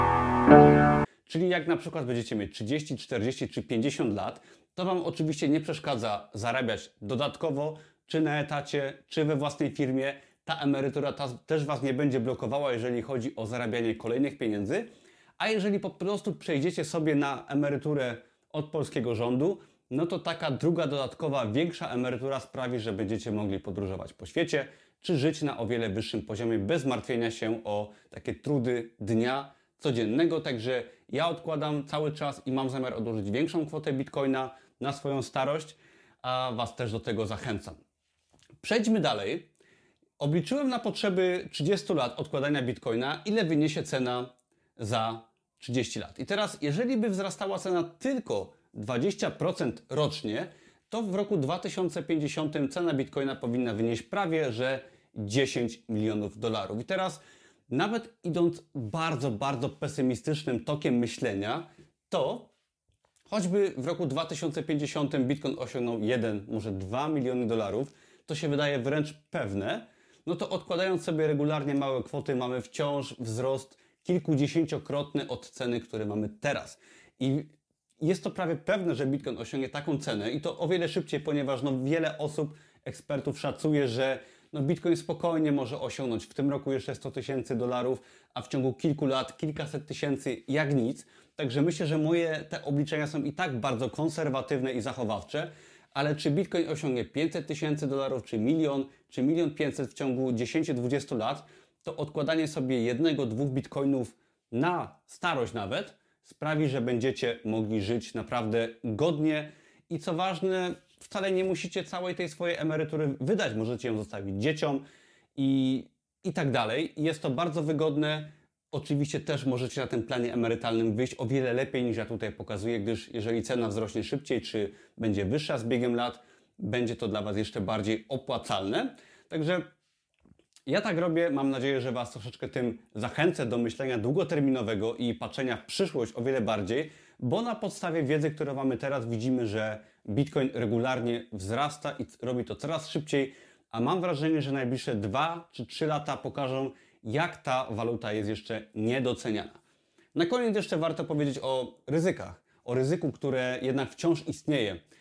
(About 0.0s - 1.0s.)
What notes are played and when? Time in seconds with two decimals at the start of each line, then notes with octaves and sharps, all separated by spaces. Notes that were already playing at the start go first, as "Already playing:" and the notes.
Already playing: E2 B2
0.47 D2 D3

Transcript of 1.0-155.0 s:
czyli jak na przykład będziecie mieć 30, 40 czy 50 lat, to Wam oczywiście nie przeszkadza zarabiać dodatkowo, czy na etacie, czy we własnej firmie. Ta emerytura ta też Was nie będzie blokowała, jeżeli chodzi o zarabianie kolejnych pieniędzy. A jeżeli po prostu przejdziecie sobie na emeryturę od polskiego rządu, no to taka druga dodatkowa, większa emerytura sprawi, że będziecie mogli podróżować po świecie, czy żyć na o wiele wyższym poziomie bez martwienia się o takie trudy dnia codziennego. Także ja odkładam cały czas i mam zamiar odłożyć większą kwotę bitcoina na swoją starość, a Was też do tego zachęcam. Przejdźmy dalej. Obliczyłem na potrzeby 30 lat odkładania bitcoina, ile wyniesie cena za 30 lat. I teraz, jeżeli by wzrastała cena tylko 20% rocznie, to w roku 2050 cena bitcoina powinna wynieść prawie że 10 milionów dolarów. I teraz, nawet idąc bardzo, bardzo pesymistycznym tokiem myślenia, to choćby w roku 2050 bitcoin osiągnął 1, może 2 miliony dolarów, to się wydaje wręcz pewne, no to odkładając sobie regularnie małe kwoty, mamy wciąż wzrost kilkudziesięciokrotny od ceny, które mamy teraz. I jest to prawie pewne, że Bitcoin osiągnie taką cenę i to o wiele szybciej, ponieważ no wiele osób, ekspertów szacuje, że no Bitcoin spokojnie może osiągnąć w tym roku jeszcze 100 tysięcy dolarów, a w ciągu kilku lat kilkaset tysięcy jak nic. Także myślę, że moje te obliczenia są i tak bardzo konserwatywne i zachowawcze, ale czy Bitcoin osiągnie 500 tysięcy dolarów, czy milion, czy milion pięćset w ciągu 10-20 lat, to odkładanie sobie jednego, dwóch bitcoinów na starość nawet sprawi, że będziecie mogli żyć naprawdę godnie i co ważne, wcale nie musicie całej tej swojej emerytury wydać, możecie ją zostawić dzieciom i, i tak dalej. Jest to bardzo wygodne. Oczywiście też możecie na tym planie emerytalnym wyjść o wiele lepiej niż ja tutaj pokazuję, gdyż jeżeli cena wzrośnie szybciej, czy będzie wyższa z biegiem lat, będzie to dla Was jeszcze bardziej opłacalne. Także ja tak robię, mam nadzieję, że Was troszeczkę tym zachęcę do myślenia długoterminowego i patrzenia w przyszłość o wiele bardziej, bo na podstawie wiedzy, którą mamy teraz, widzimy, że Bitcoin regularnie wzrasta i robi to coraz szybciej, a mam wrażenie, że najbliższe 2 czy 3 lata pokażą, jak ta waluta jest jeszcze niedoceniana. Na koniec jeszcze warto powiedzieć o ryzykach, o ryzyku, które jednak wciąż istnieje,